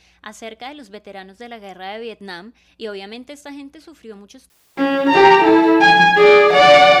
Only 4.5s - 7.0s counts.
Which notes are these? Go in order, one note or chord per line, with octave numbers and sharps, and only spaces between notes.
C#4
G4 A#5
E4 A4
G#5
G#4 D5
D5 F#5